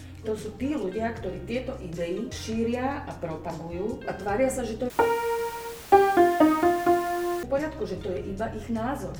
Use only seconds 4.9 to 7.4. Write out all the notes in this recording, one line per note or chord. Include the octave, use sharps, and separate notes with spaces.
A#4
G4
F4
D#4
F4
F4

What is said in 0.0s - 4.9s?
To sú tí ľudia, ktorí tieto idei šíria a propagujú a tvária sa, že to